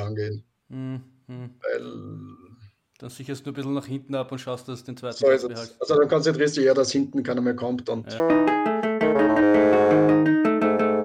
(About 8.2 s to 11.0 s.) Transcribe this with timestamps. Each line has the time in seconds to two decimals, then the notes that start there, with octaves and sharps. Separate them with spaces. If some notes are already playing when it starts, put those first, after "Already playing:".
Already playing: E3
8.30 D#4
8.47 G#4
8.66 A3
8.83 A3
9.01 D#3 A3
9.14 C#3
9.19 D#4
9.28 A2
9.36 D#4
9.41 G#2
9.54 A3
9.73 F#4
9.91 D#3
10.09 D#4
10.26 D#4
10.45 A3
10.61 G#2 A3
10.79 A3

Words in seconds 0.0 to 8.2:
angehen. Mhm. Weil dann sicherst du ein bisschen nach hinten ab und schaust, dass du den zweiten so Platz behältst. Also dann konzentrierst du eher, dass hinten keiner mehr kommt und ja.